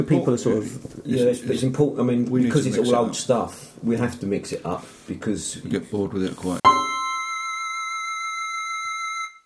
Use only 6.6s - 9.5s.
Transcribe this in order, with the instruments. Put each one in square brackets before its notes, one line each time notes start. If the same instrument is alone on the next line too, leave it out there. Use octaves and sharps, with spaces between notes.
[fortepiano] C6 [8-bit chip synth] E6 C7